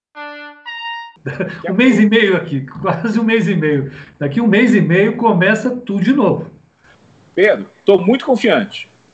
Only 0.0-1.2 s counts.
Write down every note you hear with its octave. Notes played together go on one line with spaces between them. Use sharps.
D4
A#5